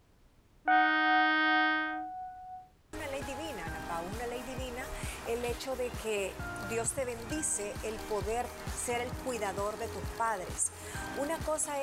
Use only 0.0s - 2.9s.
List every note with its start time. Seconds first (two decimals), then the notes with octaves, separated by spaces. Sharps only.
0.68 D#4 F#5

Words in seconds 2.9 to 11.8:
una ley divina, Ana una ley divina el hecho de que Dios te bendice el poder ser el cuidador de tus padres. Una cosa